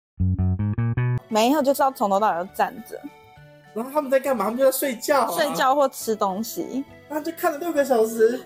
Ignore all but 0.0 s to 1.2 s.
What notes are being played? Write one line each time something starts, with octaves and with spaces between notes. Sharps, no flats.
F#2
F#2
G#2
A#2
B2